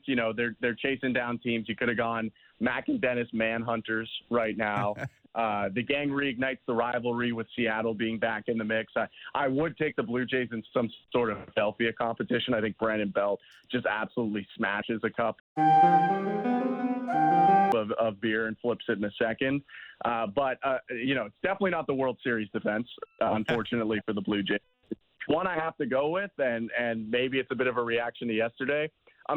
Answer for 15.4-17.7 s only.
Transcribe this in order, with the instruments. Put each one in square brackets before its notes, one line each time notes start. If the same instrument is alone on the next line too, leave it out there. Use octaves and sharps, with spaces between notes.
[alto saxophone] D#3 [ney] G5
[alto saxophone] D#3
F3
G3
G#3
B3
C4
B3
[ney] F5
[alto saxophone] D#3 [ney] G5
[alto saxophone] F3
G3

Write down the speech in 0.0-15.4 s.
You know, they're they're chasing down teams. You could have gone Mac and Dennis Manhunters right now. uh, the gang reignites the rivalry with Seattle being back in the mix. I, I would take the Blue Jays in some sort of Philadelphia competition. I think Brandon Belt just absolutely smashes a cup